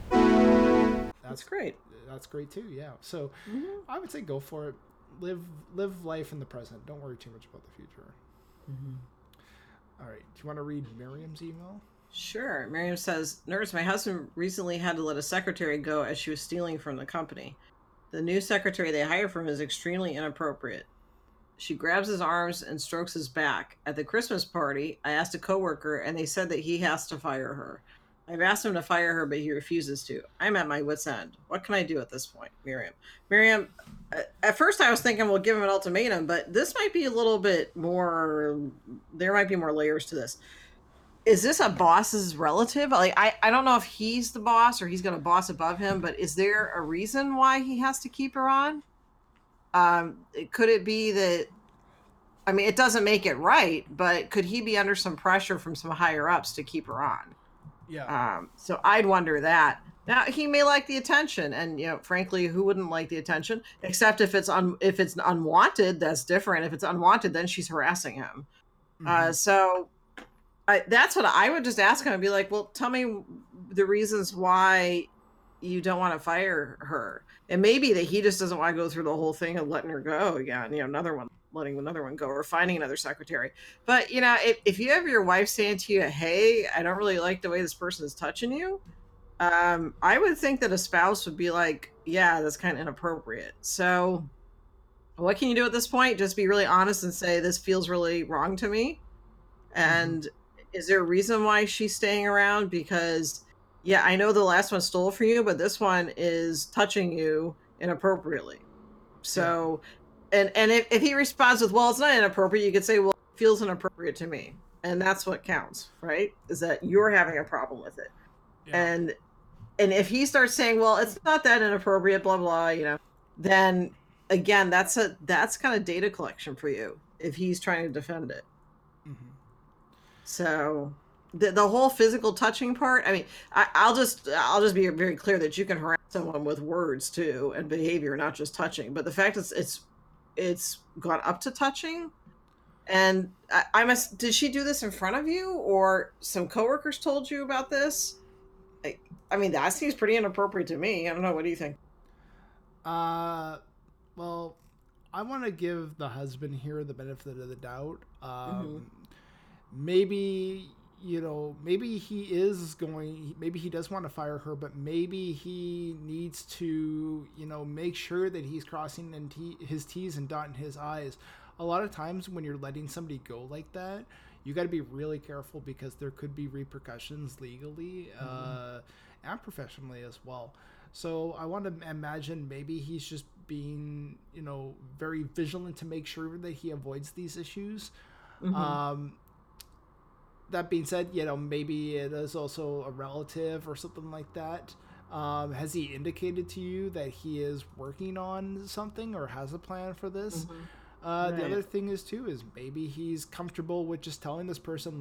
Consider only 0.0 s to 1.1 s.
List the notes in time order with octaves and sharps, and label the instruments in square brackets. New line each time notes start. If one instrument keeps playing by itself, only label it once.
[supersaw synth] A3 B3 E4 F#4 B4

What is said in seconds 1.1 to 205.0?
That's, great. That's great too. Yeah. So Mm-hmm. I would say go for it. Live live life in the present. Don't worry too much about the future. Mm-hmm. All right. Do you want to read Miriam's email? Sure. Miriam says, Nurse, my husband recently had to let a secretary go as she was stealing from the company. The new secretary they hired from is extremely inappropriate. She grabs his arms and strokes his back. At the Christmas party, I asked a coworker, and they said that he has to fire her. I've asked him to fire her, but he refuses to. I'm at my wits' end. What can I do at this point, Miriam? Miriam, at first I was thinking we'll give him an ultimatum, but this might be a little bit more. There might be more layers to this is this a boss's relative? Like I, I don't know if he's the boss or he's got a boss above him, but is there a reason why he has to keep her on? Um, could it be that I mean, it doesn't make it right, but could he be under some pressure from some higher ups to keep her on? Yeah. Um, so I'd wonder that. Now he may like the attention, and you know, frankly, who wouldn't like the attention? Except if it's un- if it's unwanted, that's different. If it's unwanted, then she's harassing him. Uh, so I, that's what I would just ask him and be like, well, tell me the reasons why you don't want to fire her. And maybe that he just doesn't want to go through the whole thing of letting her go again, you know, another one, letting another one go or finding another secretary. But, you know, if, if you have your wife saying to you, hey, I don't really like the way this person is touching you, um, I would think that a spouse would be like, yeah, that's kind of inappropriate. So what can you do at this point? Just be really honest and say, this feels really wrong to me. And is there a reason why she's staying around? Because, yeah, I know the last one stole from you, but this one is touching you inappropriately. So, and and if, if he responds with, well, it's not inappropriate, you could say, well, it feels inappropriate to me. And that's what counts, right? Is that you're having a problem with it. And and if he starts saying, well, it's not that inappropriate, blah blah, you know, then again, that's a that's kind of data collection for you if he's trying to defend it. Mm-hmm. So the, the whole physical touching part. I mean, I, I'll just I'll just be very clear that you can harass someone with words too and behavior, not just touching. But the fact is, it's it's gone up to touching. And I, I must. Did she do this in front of you, or some coworkers told you about this? I, I mean, that seems pretty inappropriate to me. I don't know. What do you think? Uh, well, I want to give the husband here the benefit of the doubt. Um, Maybe you know, maybe he is going. Maybe he does want to fire her, but maybe he needs to, you know, make sure that he's crossing and t- his T's and dotting his I's. A lot of times when you're letting somebody go like that, you got to be really careful because there could be repercussions legally uh, and professionally as well. So I want to imagine maybe he's just being, you know, very vigilant to make sure that he avoids these issues. Um, that being said, you know, maybe it is also a relative or something like that. Um, has he indicated to you that he is working on something or has a plan for this? Uh, The other thing is too is maybe he's comfortable with just telling this person